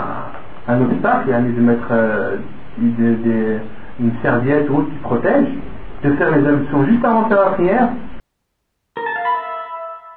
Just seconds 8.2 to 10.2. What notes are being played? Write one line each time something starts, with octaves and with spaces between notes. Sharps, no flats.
A#4
A5
F5
B5
E5